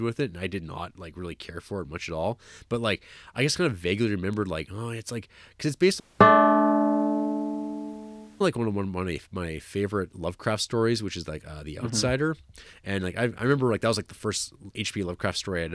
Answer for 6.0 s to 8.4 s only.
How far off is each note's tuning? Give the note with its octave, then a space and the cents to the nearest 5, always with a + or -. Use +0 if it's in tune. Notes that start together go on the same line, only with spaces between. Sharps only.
A3 -30 D4 +0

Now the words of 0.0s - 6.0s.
with it and i did not like really care for it much at all. But like i just kind of vaguely remembered like oh it's like because it's based